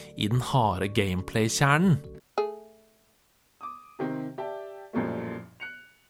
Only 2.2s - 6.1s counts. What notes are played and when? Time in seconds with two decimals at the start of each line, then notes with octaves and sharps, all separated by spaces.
2.37 A3 G#4
3.61 D6 D#6
3.99 C3 D#3 C4 G4
4.38 G4 D5 E5 G5 A5
4.93 A1 F#2 A#2 F3 G3 A3
5.60 F#6 C#7 F7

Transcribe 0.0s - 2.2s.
i den harde gameplay-kjernen.